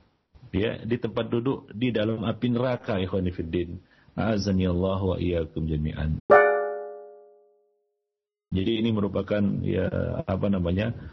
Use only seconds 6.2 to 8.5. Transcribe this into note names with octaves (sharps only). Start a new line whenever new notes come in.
G#4 D5 F5 F#5